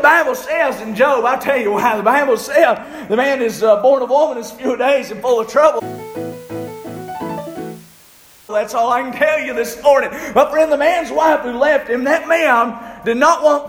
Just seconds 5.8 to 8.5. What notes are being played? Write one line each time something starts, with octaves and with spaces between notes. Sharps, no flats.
A2 E3 B3 F#4
A4
A2 E3 B3 B4
B4
A2 E3 B3 B4
A4
A2 E3 B3 E4
F#4
F#5
A5
F#2 E3 A3 B5
A5
D5
E4
E3 A3 F#4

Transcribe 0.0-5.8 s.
the Bible says in Job, I tell you why, the Bible says the man is uh, born of woman is few days and full of trouble.